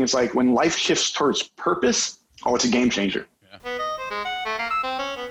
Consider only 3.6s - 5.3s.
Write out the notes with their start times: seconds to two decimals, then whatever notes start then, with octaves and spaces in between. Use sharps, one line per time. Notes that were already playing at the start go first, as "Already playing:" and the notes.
3.65 B3
3.79 D#5
3.98 C5
4.10 G#3
4.25 F#5
4.46 A3
4.59 A#3
4.70 E6
4.83 C4
4.99 C#4
5.16 B3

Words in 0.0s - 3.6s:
It's like when life shifts towards purpose. Oh, it's a game changer, Yeah.